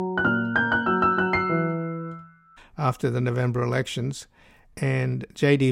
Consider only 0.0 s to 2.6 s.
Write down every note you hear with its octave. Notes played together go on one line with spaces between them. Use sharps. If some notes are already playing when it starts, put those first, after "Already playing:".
Already playing: F#3
F#6
A#2 F6
A#3 G6
F#6
F#3 E6
E6
F#3 F#6
C7
E3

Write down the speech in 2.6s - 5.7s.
after the November elections. And J.D.